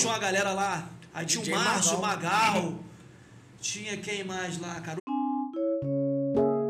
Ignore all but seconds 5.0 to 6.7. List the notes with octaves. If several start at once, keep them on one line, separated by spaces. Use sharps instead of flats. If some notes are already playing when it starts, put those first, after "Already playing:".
C4 D4 G#5
E4 C#5
C#3 C#4 C#5
A#3 G#4 E5